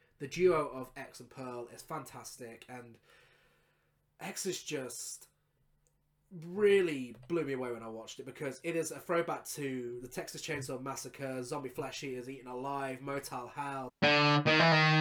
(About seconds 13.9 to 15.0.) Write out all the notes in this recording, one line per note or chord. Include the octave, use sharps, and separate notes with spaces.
D3
D#3
E3
D#3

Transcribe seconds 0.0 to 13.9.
the duo of X and Pearl is fantastic. And X is just really blew me away when I watched it because it is a throwback to the Texas Chainsaw Massacre, Zombie Flesh Eaters Eaten Alive, Motel Hell,